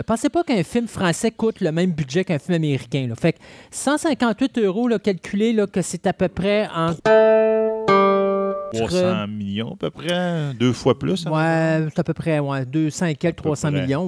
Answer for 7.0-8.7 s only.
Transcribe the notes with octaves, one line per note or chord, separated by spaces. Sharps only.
A3
G3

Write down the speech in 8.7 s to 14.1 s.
300 millions à peu près, deux fois plus. hein? Ouais, c'est à peu près ouais, 200 et quelques, peu 300 près. millions.